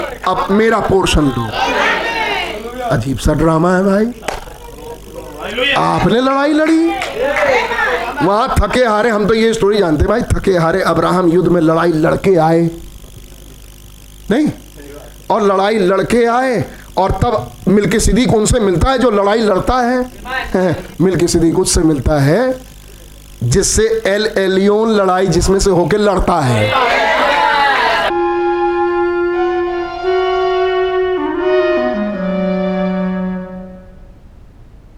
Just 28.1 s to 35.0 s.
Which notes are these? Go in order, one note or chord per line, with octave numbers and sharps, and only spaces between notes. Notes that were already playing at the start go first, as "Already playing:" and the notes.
Already playing: F4 G#5
F#5
F5
F#4
D4
D#4
F4
F#4 D#5
F4
B3
G#3
F#3 G#3 D5